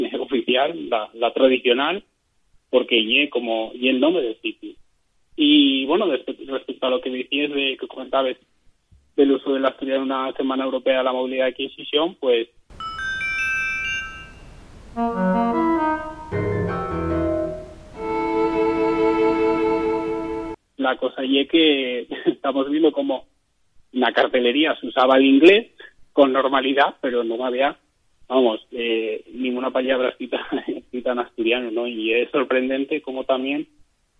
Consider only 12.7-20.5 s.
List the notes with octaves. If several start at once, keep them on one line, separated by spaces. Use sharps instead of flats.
E6
G6
D7
E7
F7
A#3
F#3
A#3
E4
D#4
F1 G#2 F#4 C5 A#6 C7
F3 A6
F#4 F5 G5 C#6 D#6 E6
E2 D7
B3 E4 F#4 C5 D#5
E4 A4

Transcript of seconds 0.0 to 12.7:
oficial la, tradicional porque y como y el nombre del sitio. Y bueno respecto a lo que decías de que comentabas del uso de la en una Semana Europea de la Movilidad y Adquisición, pues